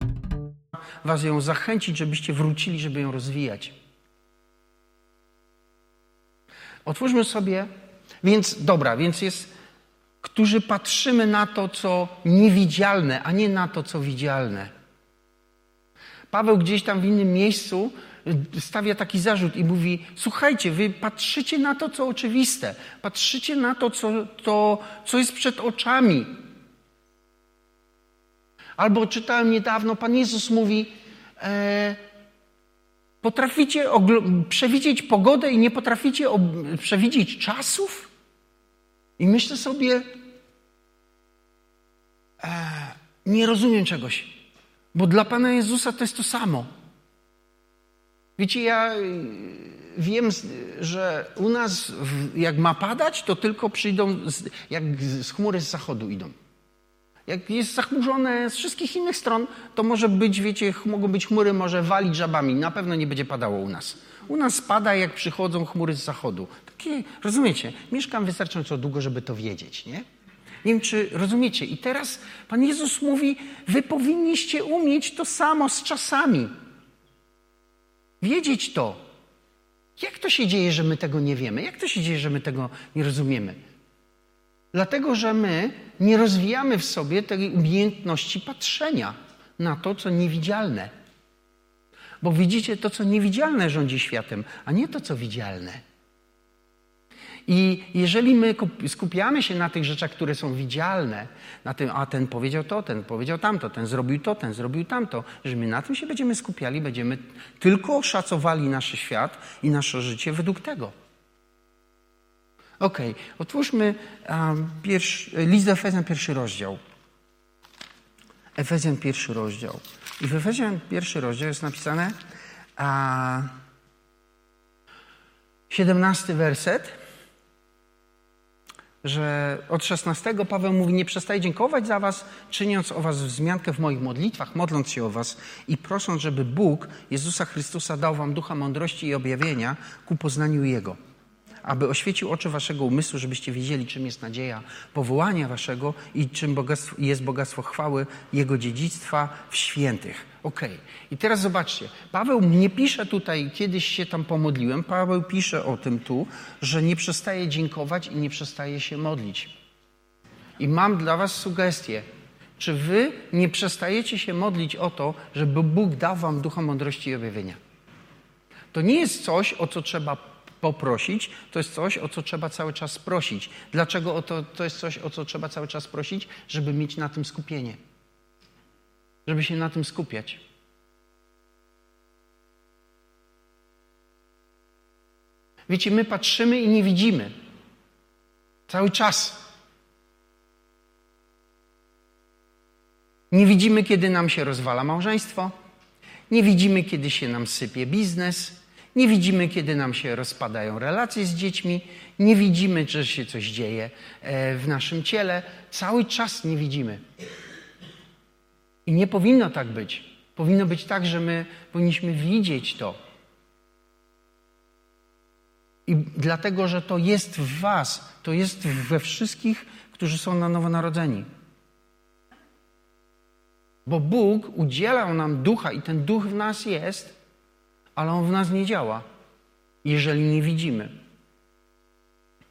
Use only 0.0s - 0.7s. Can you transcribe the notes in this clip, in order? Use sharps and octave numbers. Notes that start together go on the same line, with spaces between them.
B2
C#3
C3
F#3
D3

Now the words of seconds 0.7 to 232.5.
was ją zachęcić, żebyście wrócili, żeby ją rozwijać. Otwórzmy sobie, więc dobra, więc jest, którzy patrzymy na to, co niewidzialne, a nie na to, co widzialne. Paweł gdzieś tam w innym miejscu stawia taki zarzut i mówi: Słuchajcie, wy patrzycie na to, co oczywiste, patrzycie na to, co, to, co jest przed oczami. Albo czytałem niedawno, Pan Jezus mówi: e, Potraficie przewidzieć pogodę i nie potraficie przewidzieć czasów? I myślę sobie, e, nie rozumiem czegoś, bo dla Pana Jezusa to jest to samo. Wiecie, ja y, wiem, że u nas, jak ma padać, to tylko przyjdą, jak z chmury z zachodu idą. Jak jest zachmurzone z wszystkich innych stron, to może być, wiecie, mogą być chmury, może walić żabami. Na pewno nie będzie padało u nas. U nas pada, jak przychodzą chmury z zachodu. Takie, rozumiecie? Mieszkam wystarczająco długo, żeby to wiedzieć, nie? Nie wiem, czy rozumiecie. I teraz Pan Jezus mówi, wy powinniście umieć to samo z czasami. Wiedzieć to. Jak to się dzieje, że my tego nie wiemy? Jak to się dzieje, że my tego nie rozumiemy? Dlatego, że my nie rozwijamy w sobie tej umiejętności patrzenia na to, co niewidzialne. Bo widzicie, to, co niewidzialne rządzi światem, a nie to, co widzialne. I jeżeli my skupiamy się na tych rzeczach, które są widzialne, na tym, a ten powiedział to, ten powiedział tamto, ten zrobił to, ten zrobił tamto, że my na tym się będziemy skupiali, będziemy tylko szacowali nasz świat i nasze życie według tego. Ok, otwórzmy um, pierwszy, list do Efezjan, pierwszy rozdział. Efezjan, pierwszy rozdział. I w Efezjan, pierwszy rozdział jest napisane a, 17 werset że od 16 Paweł mówi, nie przestaję dziękować za was, czyniąc o was wzmiankę w moich modlitwach, modląc się o was i prosząc, żeby Bóg Jezusa Chrystusa dał wam ducha mądrości i objawienia ku poznaniu Jego aby oświecił oczy waszego umysłu, żebyście wiedzieli, czym jest nadzieja powołania waszego i czym bogactwo, jest bogactwo chwały Jego dziedzictwa w świętych. Okay. I teraz zobaczcie. Paweł nie pisze tutaj, kiedyś się tam pomodliłem. Paweł pisze o tym tu, że nie przestaje dziękować i nie przestaje się modlić. I mam dla was sugestię. Czy wy nie przestajecie się modlić o to, żeby Bóg dał wam ducha mądrości i objawienia? To nie jest coś, o co trzeba poprosić, to jest coś, o co trzeba cały czas prosić. Dlaczego o to, to jest coś, o co trzeba cały czas prosić? Żeby mieć na tym skupienie. Żeby się na tym skupiać. Wiecie, my patrzymy i nie widzimy. Cały czas. Nie widzimy, kiedy nam się rozwala małżeństwo. Nie widzimy, kiedy się nam sypie biznes. Nie widzimy, kiedy nam się rozpadają relacje z dziećmi, nie widzimy, że się coś dzieje e, w naszym ciele. Cały czas nie widzimy. I nie powinno tak być. Powinno być tak, że my powinniśmy widzieć to. I dlatego, że to jest w Was, to jest we wszystkich, którzy są na nowo narodzeni. Bo Bóg udzielał nam ducha i ten duch w nas jest, ale on w nas nie działa, jeżeli nie widzimy.